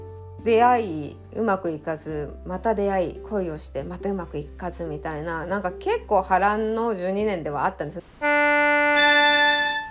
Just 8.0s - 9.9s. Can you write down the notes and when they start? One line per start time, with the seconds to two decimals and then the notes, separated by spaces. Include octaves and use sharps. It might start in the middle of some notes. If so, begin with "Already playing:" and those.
8.23 D4
8.95 A5 A6